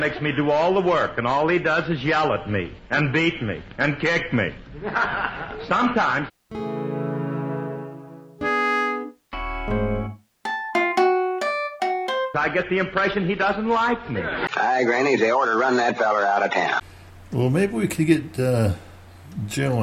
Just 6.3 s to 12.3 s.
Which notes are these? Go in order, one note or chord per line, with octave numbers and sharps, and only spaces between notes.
C#3 E3 A3 G#4
B3 D4 G#4
D#1 C#4 E4 F#4
G#2 G#3 A3 C5
A5
F4
F#4
D5
F#4
C5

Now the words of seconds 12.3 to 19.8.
I get the impression he doesn't like me. Hi, Granny. They order run that feller out of town. Well, maybe we could get uh, Jill